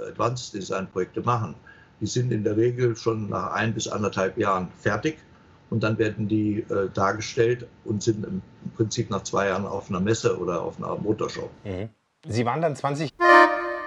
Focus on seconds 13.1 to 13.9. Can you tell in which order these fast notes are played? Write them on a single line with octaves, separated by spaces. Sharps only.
F4 D#5 D5 D#4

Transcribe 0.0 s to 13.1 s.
Advanced Design Projekte machen, die sind in der Regel schon nach ein bis anderthalb Jahren fertig und dann werden die äh, dargestellt und sind im Prinzip nach zwei Jahren auf einer Messe oder auf einer Motorshow. Mhm. Sie waren dann 20